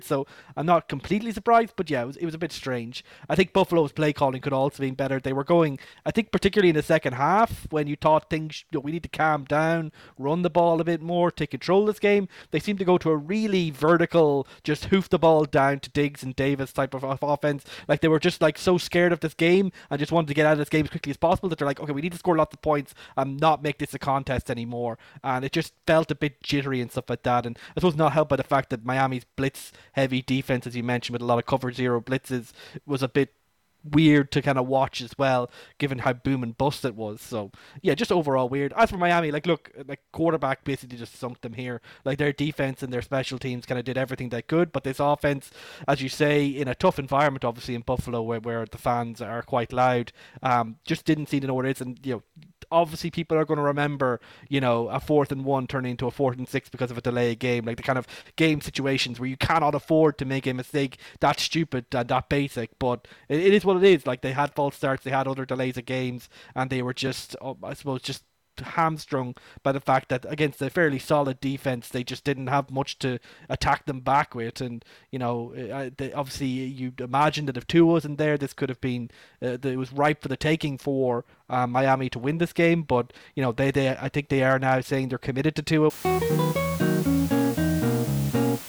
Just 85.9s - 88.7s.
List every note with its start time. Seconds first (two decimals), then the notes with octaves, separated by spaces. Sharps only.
86.05 E2 F#4
86.22 A#4
86.30 D#3 F#3 A#3
86.39 B4
86.55 E2 C#5
86.80 D#3 F#3 A#3 D#4
87.05 E2 C#4
87.31 B2 A#3 C#4
87.57 E2 D#4
87.82 B2 A#3
88.07 C#2
88.33 B2 A#3 C#4